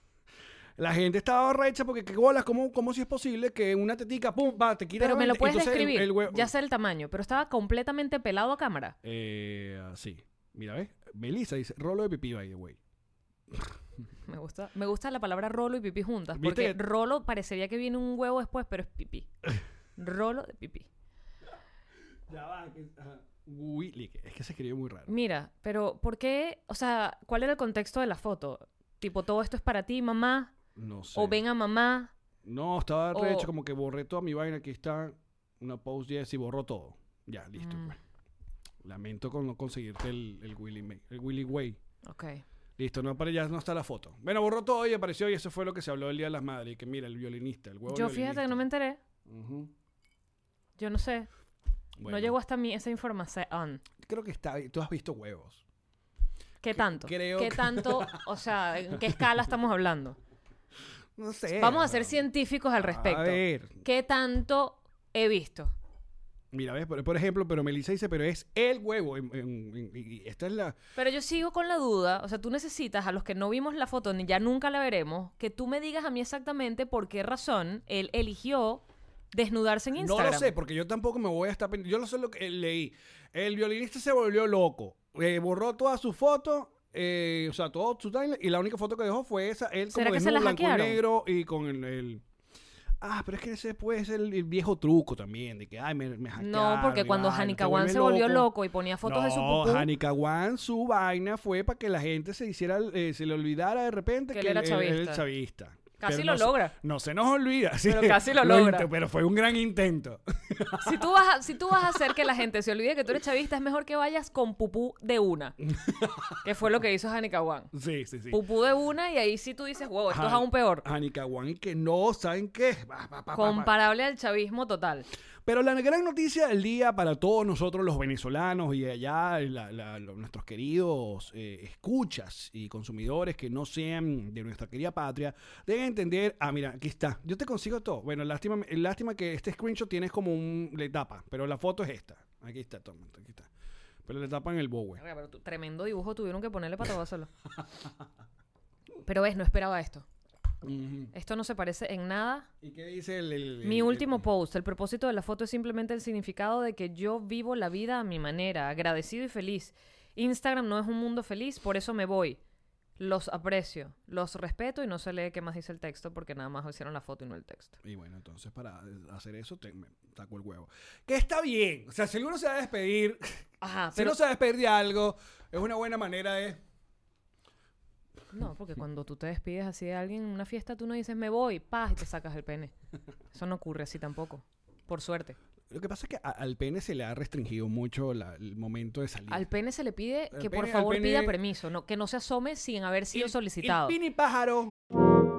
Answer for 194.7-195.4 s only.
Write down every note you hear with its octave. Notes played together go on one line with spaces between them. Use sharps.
E2 B2 F#3 A#3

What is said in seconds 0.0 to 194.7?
La gente estaba recha porque qué bolas, ¿cómo, cómo si es posible que una tetica, pum, va, te quita Pero me lo puedes Entonces, el- describir. el huevo- Ya sé el tamaño, pero estaba completamente pelado a cámara. Eh, sí. Mira, ¿ves? Melissa dice, rolo de pipí, by the way. Me gusta, me gusta la palabra rolo y pipí juntas. ¿Viste Porque que- rolo parecería que viene un huevo después, pero es pipí. Rolo de pipí. Ya va, que... ajá. Willy, es que se escribió muy raro. Mira, pero ¿por qué? O sea, ¿cuál era el contexto de la foto? Tipo, todo esto es para ti, mamá. No sé. O ven a mamá. No, estaba o- recho, como que borré toda mi vaina. Aquí está una post yes y borró todo. Ya, listo. Mm. pues. Lamento con no conseguirte el, el Willy, el Willy Way. Ok. Listo, no apare- ya no está la foto. Bueno, borró todo y apareció y eso fue lo que se habló el Día de las Madres. Y que mira, el violinista, el huevo Yo fíjate que no me enteré. Ujú. Yo no sé. Bueno, No llegó hasta mí esa información. Creo que está... Tú has visto huevos. ¿Qué tanto? creo ¿Qué que- tanto? O sea, ¿en qué escala estamos hablando? No sé. Vamos a ser científicos al respecto. A ver. ¿Qué tanto he visto? Mira, ves, por, por ejemplo, pero Melissa dice, pero es el huevo. en- en- en- y esta es la... Pero yo sigo con la duda, o sea, tú necesitas a los que no vimos la foto ni ya nunca la veremos, que tú me digas a mí exactamente por qué razón él eligió desnudarse en No Instagram. lo sé, porque yo tampoco me voy a estar... pen- Yo no sé lo que eh, leí. El violinista se volvió loco. Eh, borró todas sus fotos. eh, o sea, todo su timeline, Y la única foto que dejó fue esa. Él ¿Será como que se desnudo, la blanco y hackearon? negro y con el... el- Ah, pero es que ese puede ser el, el viejo truco también, de que, ay, me, me No, porque cuando vaina, Hanika te Wan vuelve se volvió loco y ponía fotos de su No, pupú. Hanika Wan, su vaina fue para que la gente se hiciera, eh, se le olvidara de repente Que que, él era él, él era chavista. Casi Pero lo no logra. no se nos olvida. sí. Pero casi lo logra. Pero fue un gran intento. Si tú, vas a, si tú vas a hacer que la gente se olvide que tú eres chavista, es mejor que vayas con pupú de una. que fue lo que hizo Hanika Wan. sí, sí, sí. Pupú de una y ahí sí tú dices, wow, esto es aún peor. Hanika Wan y que no, ¿saben qué? Va. Comparable al chavismo total. Pero la gran noticia del día para todos nosotros los venezolanos y allá la- la- lo- nuestros queridos eh, escuchas y consumidores que no sean de nuestra querida patria deben entender, ah mira, aquí está, yo te consigo todo. Bueno, lástima, lástima que este screenshot tienes como un, le tapa, pero la foto es esta. Aquí está, toma, aquí está. Pero le tapan el pero tu- tremendo dibujo tuvieron que ponerle para solo. Pero ves, no esperaba esto. Esto no se parece en nada. ¿Y qué dice el... el- Mi último el- post, el propósito de la foto es simplemente el significado de que yo vivo la vida a mi manera, agradecido y feliz. Instagram no es un mundo feliz, por eso me voy. Los aprecio, los respeto y no se lee qué más dice el texto porque nada más hicieron la foto y no el texto. Y bueno, entonces para hacer eso te, me saco el huevo. Que está bien. O sea, si alguno se va a despedir, Ajá, si pero uno se va a despedir de algo, es una buena manera de... no, porque cuando tú te despides así de alguien en una fiesta, tú no dices me voy, paz, y te sacas el pene. Eso no ocurre así tampoco. Por suerte. Lo que pasa es que a- al pene se le ha restringido mucho la- el momento de salir. Al pene se le pide que pene- por favor pene- pida permiso, no, que no se asome sin haber sido El- solicitado. El pini pájaro.